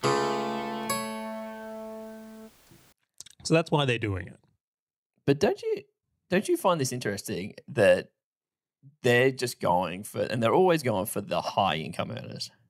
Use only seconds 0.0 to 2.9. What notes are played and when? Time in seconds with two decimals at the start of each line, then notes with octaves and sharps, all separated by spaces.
0.04 C#2 C#3 A3
0.90 C#5